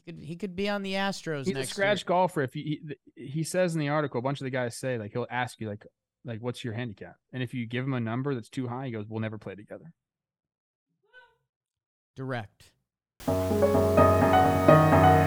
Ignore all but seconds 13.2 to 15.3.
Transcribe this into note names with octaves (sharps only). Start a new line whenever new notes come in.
F#2
G#3
C#5
F#2
F#2 D#5
F#2
F#5
F#2
D#3 D#5
F#2
F#5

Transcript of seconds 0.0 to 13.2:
Could, he could be on the Astros He's next a scratch year. golfer. If he, he he says in the article, a bunch of the guys say like he'll ask you like like what's your handicap, and if you give him a number that's too high, he goes, "We'll never play together." Direct.